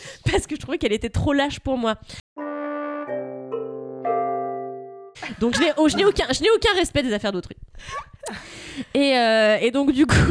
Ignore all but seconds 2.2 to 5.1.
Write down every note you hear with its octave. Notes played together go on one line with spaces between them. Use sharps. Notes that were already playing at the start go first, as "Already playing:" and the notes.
D4 E5 B5
C3 D5 E5 G#5
A4 A#4 C6
G4 A4 A#4 D#5 F5